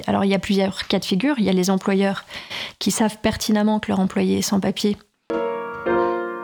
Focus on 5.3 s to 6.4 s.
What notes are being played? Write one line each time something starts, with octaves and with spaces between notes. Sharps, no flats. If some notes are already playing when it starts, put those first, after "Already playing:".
Already playing: A#3 E4 A#4 C#5
A#3 F4 C5